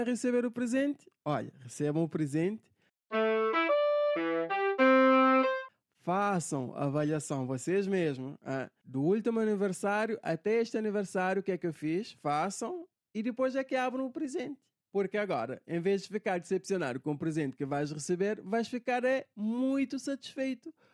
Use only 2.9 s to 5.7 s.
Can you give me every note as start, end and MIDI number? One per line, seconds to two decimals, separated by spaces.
3.12 3.48 57
3.54 3.67 64
3.69 4.15 74
4.16 4.44 52
4.50 4.70 67
4.79 5.42 60
5.43 5.62 72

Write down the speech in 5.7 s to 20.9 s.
façam a avaliação vocês mesmos, ah, do último aniversário até este aniversário, o que é que eu fiz, façam e depois é que abram o presente. Porque agora, em vez de ficar decepcionado com o presente que vais receber, vais ficar é, muito satisfeito.